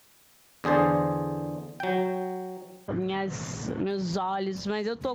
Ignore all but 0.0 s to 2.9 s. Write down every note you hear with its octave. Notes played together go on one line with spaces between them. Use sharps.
E2 D3 G#4 C5 A5
F#3 G5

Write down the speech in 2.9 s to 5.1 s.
minhas, meus olhos, mas eu tô